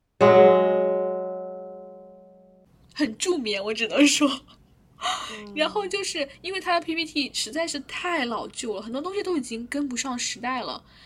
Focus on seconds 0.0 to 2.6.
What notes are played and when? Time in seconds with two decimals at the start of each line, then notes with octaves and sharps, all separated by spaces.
0.21 F#3 G#3